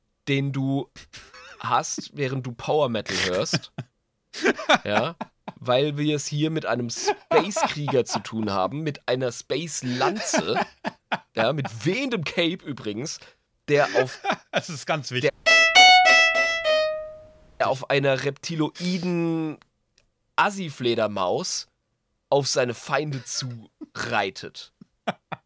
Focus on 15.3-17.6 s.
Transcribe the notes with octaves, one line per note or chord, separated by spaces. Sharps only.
E5
F#5
E5
E5
D#5